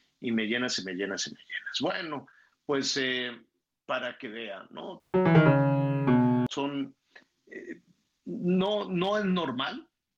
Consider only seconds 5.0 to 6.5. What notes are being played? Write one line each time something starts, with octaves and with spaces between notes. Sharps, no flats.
F#3
E3
D#3
C#3
B2